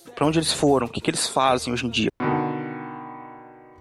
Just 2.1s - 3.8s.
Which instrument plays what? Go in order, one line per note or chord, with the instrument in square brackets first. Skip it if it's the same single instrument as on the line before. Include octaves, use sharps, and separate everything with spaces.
[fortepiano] B2 D3 D#3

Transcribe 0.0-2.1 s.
Pra onde eles foram? O que, que eles fazem hoje em dia?